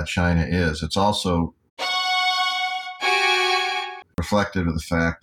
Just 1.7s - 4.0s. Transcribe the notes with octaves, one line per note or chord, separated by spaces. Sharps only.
F#5 C#6
F#4 G4 G#5 C#6 D7